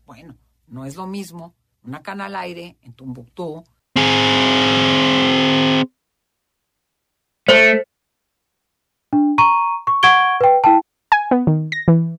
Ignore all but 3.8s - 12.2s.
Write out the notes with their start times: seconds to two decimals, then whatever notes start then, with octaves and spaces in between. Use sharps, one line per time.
3.96 C4 G#4
7.48 A3 C5
9.13 D4
9.38 A#5 C#6 D#7
9.87 C#6
10.03 F#5 C#6 G#6 D7 G7
10.41 B4 G5
10.64 E4 G5 A5
11.12 G#5
11.31 B3
11.47 D#3
11.72 A#6
11.88 E3